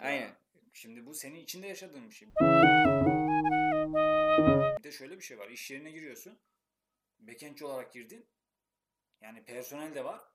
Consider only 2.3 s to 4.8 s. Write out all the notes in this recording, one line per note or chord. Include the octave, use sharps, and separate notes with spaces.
D#5
C#3 E3 E5
D#3 F#5
C#3 E5
C#3
D#3 F#5
G#5
G#5
F#5
D#5
D#5
D#3
C#3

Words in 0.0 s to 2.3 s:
Aynen. Şimdi bu senin içinde yaşadığın bir şey.